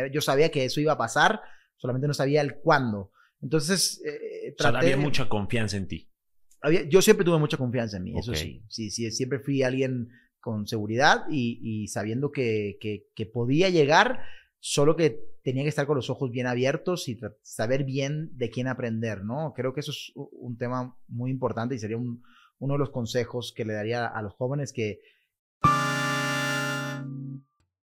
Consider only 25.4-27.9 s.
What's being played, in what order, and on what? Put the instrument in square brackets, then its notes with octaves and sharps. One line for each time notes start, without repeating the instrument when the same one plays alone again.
[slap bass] C#3 E3 B3 [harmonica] G#3 D4 F6 [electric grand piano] D6